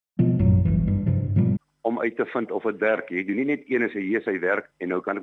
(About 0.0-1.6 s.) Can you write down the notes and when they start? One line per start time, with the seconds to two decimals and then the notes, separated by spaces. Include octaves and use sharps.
0.19 B2 F3 G#3
0.39 A1 F#2 A#2 F#3
0.65 G1 C2 E3
0.88 G2
1.06 G2 C3 F3
1.36 G#2 B2 F3 G3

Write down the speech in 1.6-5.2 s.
om uit te vind of dit werk. Jy doen nie net een en sê hier is hy werk en nou kan ek